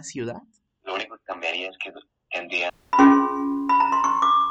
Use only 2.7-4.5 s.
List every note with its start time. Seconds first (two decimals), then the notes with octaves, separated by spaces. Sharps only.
2.93 B5
2.98 C#4 F4 G#4 C6
3.69 B5
3.80 A#5
3.92 C6
4.04 C#6
4.22 D6